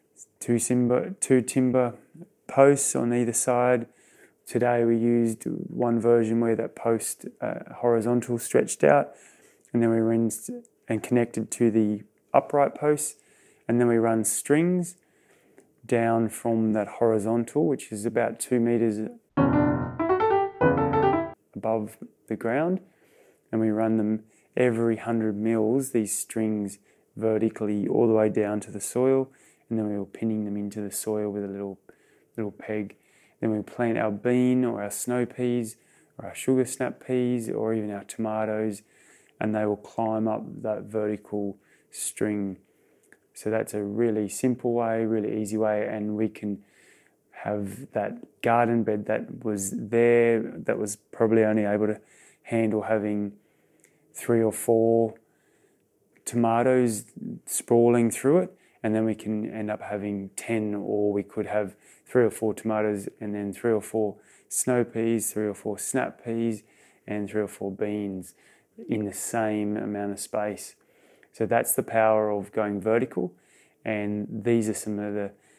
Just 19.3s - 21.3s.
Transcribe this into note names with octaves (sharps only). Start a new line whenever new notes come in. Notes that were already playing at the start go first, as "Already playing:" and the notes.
F#1 E2 B2 C#4
D4
E4
F#4
A4
G4
F#1 E2 C#3 B4
A4
A4
G4
E4